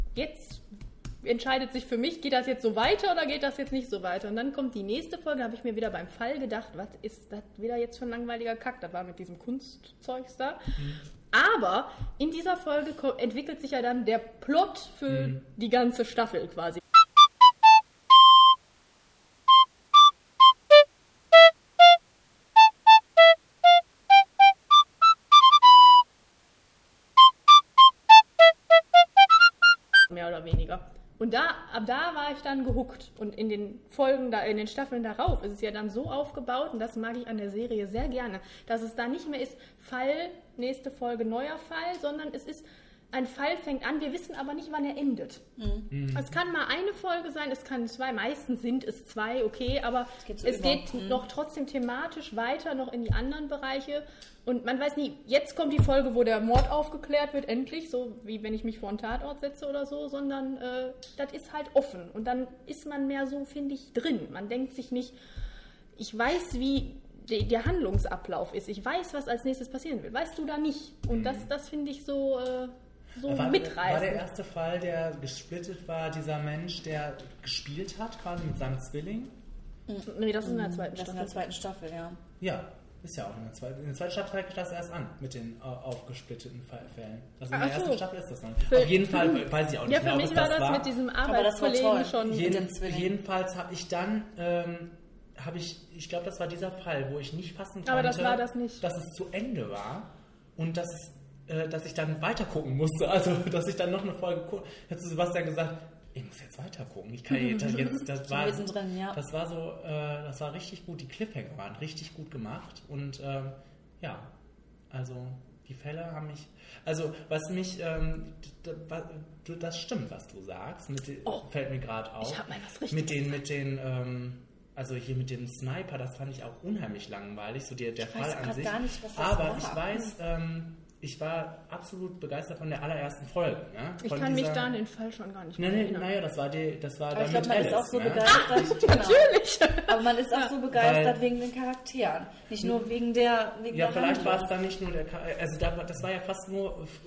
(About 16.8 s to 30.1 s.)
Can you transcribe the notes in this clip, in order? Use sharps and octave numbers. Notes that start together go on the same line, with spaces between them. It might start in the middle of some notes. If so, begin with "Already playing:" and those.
E6
D6
B5
A5
C6
C6
D6
C6
D5
E5
F5
A5
A5
E5
F5
G5
G5
D6
E6
D6
C6
D6
B5
C6
D6
C6
A5
E5
E5
F5
G5
E6
F6
F6
G6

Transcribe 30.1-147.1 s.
mehr oder weniger. Und da, ab da war ich dann gehuckt. Und in den Folgen, da, in den Staffeln darauf ist es ja dann so aufgebaut, und das mag ich an der Serie sehr gerne, dass es da nicht mehr ist, Fall, nächste Folge, neuer Fall, sondern es ist, ein Fall fängt an, wir wissen aber nicht, wann er endet. Es kann mal eine Folge sein, es kann zwei, meistens sind es zwei, okay, aber es so geht, über. Mhm. noch trotzdem thematisch weiter, noch in die anderen Bereiche. Und man weiß nie, jetzt kommt die Folge, wo der Mord aufgeklärt wird, endlich, so wie wenn ich mich vor einen Tatort setze oder so, sondern äh, das ist halt offen. Und dann ist man mehr so, finde ich, drin. Man denkt sich nicht, ich weiß, wie de- der Handlungsablauf ist. Ich weiß, was als nächstes passieren wird. Weißt du da nicht? Und das, das finde ich so, äh, so war, war mitreißend. der erste Fall, der gesplittet war, dieser Mensch, der gespielt hat, quasi mit seinem Zwilling? nee, das ist in der zweiten Das in Staffel. der zweiten Staffel, ja. Ja, ist ja auch in der zweiten. In der zweiten Staffel fängt das erst an mit den äh, aufgesplitteten Fällen. Also in Ach der so. ersten Staffel ist das noch nicht. Für- Auf jeden Fall weiß ich auch nicht Ja, genau, für was mich war das das war. mit diesem das war Arbeitskollegen toll. schon. mit Jeden, dem Zwilling. jedenfalls habe ich dann, ähm, habe ich, ich glaube, das war dieser Fall, wo ich nicht fassen konnte, Aber das war das nicht. dass es zu Ende war und dass es, äh, dass ich dann weiter gucken musste. Also, dass ich dann noch eine Folge gucke. Hat Sebastian gesagt, ich muss jetzt weiter gucken. Ich kann jetzt, das war, mittendrin, ja. das war so, äh, das war richtig gut. Die Cliffhanger waren richtig gut gemacht und ähm, ja, also die Fälle haben mich, also was mich, ähm, das stimmt, was du sagst. Den- Oh, fällt mir gerade auf. ich hab mal was Richtiges mit den, mit den, ähm, also hier mit dem Sniper, das fand ich auch unheimlich langweilig, so der, der Ich Fall weiß an sich. gar nicht, was das Aber war. ich weiß, ähm, ich war absolut begeistert von der allerersten Folge. Ne? Ich kann mich da an den Fall schon gar nicht Nee, mehr nee, erinnern. naja, das war die, das war Aber dann ich glaube, man ist Alice, auch so ne? begeistert. Genau. Natürlich. Aber man ist auch so begeistert Weil- wegen den Charakteren. Nicht nur wegen der wegen Ja, der vielleicht war es dann nicht nur der, also das war ja fast nur